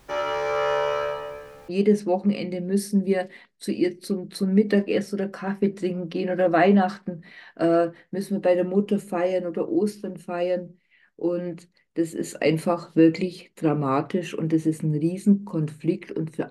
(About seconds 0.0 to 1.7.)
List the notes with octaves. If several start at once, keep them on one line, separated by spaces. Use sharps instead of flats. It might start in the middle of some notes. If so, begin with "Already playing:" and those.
D2 D5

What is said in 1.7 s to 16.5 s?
jedes Wochenende müssen wir zu ihr zum, zum Mittagessen oder Kaffee trinken gehen oder Weihnachten äh, müssen wir bei der Mutter feiern oder Ostern feiern. Und das ist einfach wirklich dramatisch und das ist ein Riesenkonflikt und für